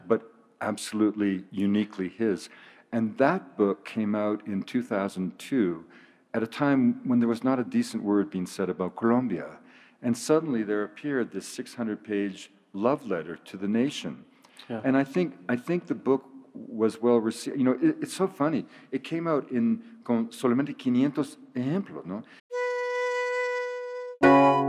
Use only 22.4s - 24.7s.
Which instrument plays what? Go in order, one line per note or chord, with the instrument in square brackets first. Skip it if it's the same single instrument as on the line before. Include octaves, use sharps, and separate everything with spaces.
[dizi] B4
[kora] C#3 F#4 B4 [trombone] C#4 [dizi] B5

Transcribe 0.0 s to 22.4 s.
but absolutely uniquely his. And that book came out in 2002 at a time when there was not a decent word being said about Colombia. And suddenly there appeared this 600 page love letter to the nation. Yeah. And I think, I think the book was well received. You know, it, it's so funny. It came out in con solamente 500 ejemplos, no?